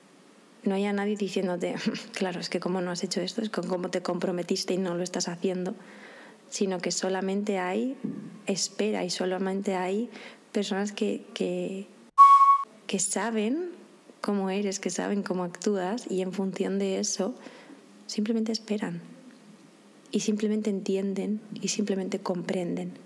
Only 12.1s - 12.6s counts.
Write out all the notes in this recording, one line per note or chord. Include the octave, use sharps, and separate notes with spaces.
C#6